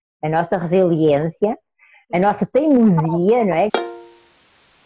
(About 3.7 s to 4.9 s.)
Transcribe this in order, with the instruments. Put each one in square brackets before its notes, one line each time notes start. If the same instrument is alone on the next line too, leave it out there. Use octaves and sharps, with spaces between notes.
[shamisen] F4 A#4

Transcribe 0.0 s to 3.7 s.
a nossa resiliência, a nossa teimosia, não é?